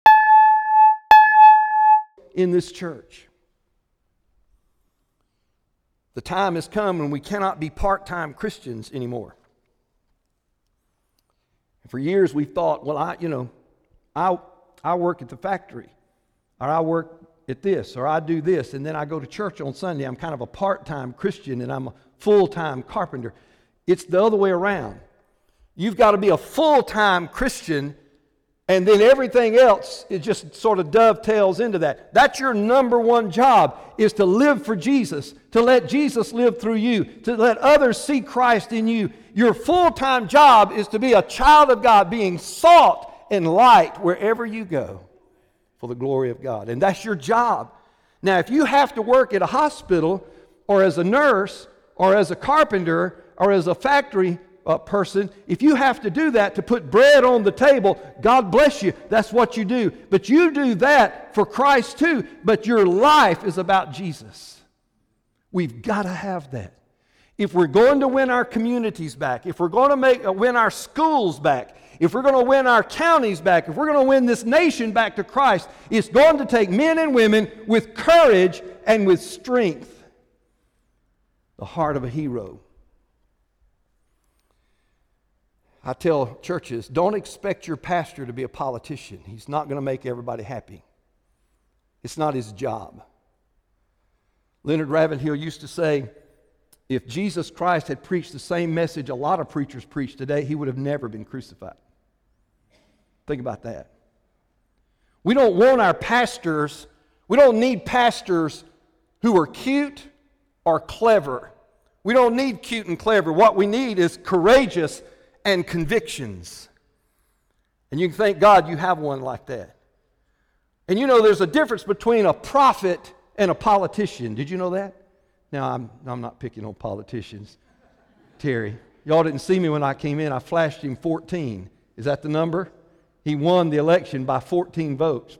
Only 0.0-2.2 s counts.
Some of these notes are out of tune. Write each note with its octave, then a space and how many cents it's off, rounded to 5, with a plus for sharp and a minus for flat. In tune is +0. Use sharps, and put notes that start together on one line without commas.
A5 -30
A5 -40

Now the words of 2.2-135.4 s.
in this church? The time has come when we cannot be part time Christians anymore. For years we've thought, well, I, you know, I, I work at the factory, or I work at this, or I do this, and then I go to church on Sunday. I'm kind of a part time Christian and I'm a full time carpenter. It's the other way around. You've got to be a full time Christian, and then everything else it just sort of dovetails into that. That's your number one job is to live for Jesus, to let Jesus live through you, to let others see Christ in you. Your full time job is to be a child of God, being salt and light wherever you go for the glory of God. And that's your job. Now, if you have to work at a hospital or as a nurse or as a carpenter or as a factory uh, person, if you have to do that to put bread on the table, God bless you. That's what you do. But you do that for Christ too. But your life is about Jesus. We've got to have that if we're going to win our communities back, if we're going to make, uh, win our schools back, if we're going to win our counties back, if we're going to win this nation back to Christ, it's going to take men and women with courage and with strength. The heart of a hero. I tell churches don't expect your pastor to be a politician. He's not going to make everybody happy, it's not his job. Leonard Ravenhill used to say, if Jesus Christ had preached the same message a lot of preachers preach today, he would have never been crucified. Think about that. We don't want our pastors, we don't need pastors who are cute or clever. We don't need cute and clever. What we need is courageous and convictions. And you can thank God you have one like that. And you know, there's a difference between a prophet and a politician. Did you know that? Now, I'm, I'm not picking on politicians, Terry. Y'all didn't see me when I came in. I flashed him 14. Is that the number? He won the election by 14 votes.